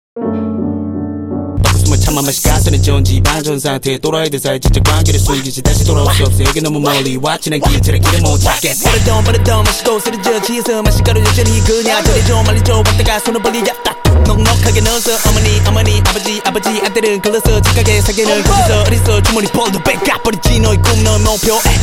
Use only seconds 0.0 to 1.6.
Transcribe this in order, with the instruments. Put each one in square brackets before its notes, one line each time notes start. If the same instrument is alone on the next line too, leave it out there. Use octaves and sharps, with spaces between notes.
[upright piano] A#3
F#2 D3 A3
F#2 D3
F#2 D3
F#2 D3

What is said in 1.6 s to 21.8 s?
밖에 숨을 참아 맛이 가스는 전지 반전 상태에 또라이들 사이 진짜 관계를 숨기지. 다시 돌아올 수 없어. 여기 너무 멀리 와. 지난 기차를 길을 못 찾겠어 버릇던 버릇던 마시고 쓰러져. 지에서 마시가루 여전히 그냐 저리 좀 멀리 좀 왔다가 손을 벌리 얍딱 넉넉하게 넣어서 어머니 어머니 아버지 아버지. 아들은 글러서 착하게 사귀는 거기서 어디서 주머니 폴더 뺏가 버리지 너의 꿈 너의 목표